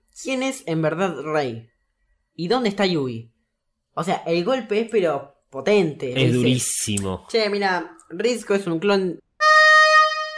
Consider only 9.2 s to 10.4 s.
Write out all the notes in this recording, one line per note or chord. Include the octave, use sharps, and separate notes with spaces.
D#5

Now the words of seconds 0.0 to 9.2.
¿Quién es en verdad Rey? ¿Y dónde está Yui? O sea, el golpe es pero potente. Es dice, durísimo. Che, mira, Rizko es un clon.